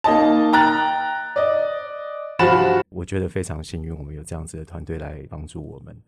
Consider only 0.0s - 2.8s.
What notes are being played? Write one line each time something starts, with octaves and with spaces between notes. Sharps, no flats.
A#3 D#4 D#5 A5
G5 A#5 F#6 A6
D5 D#5
G2 F3 F#4 B5 A6 E7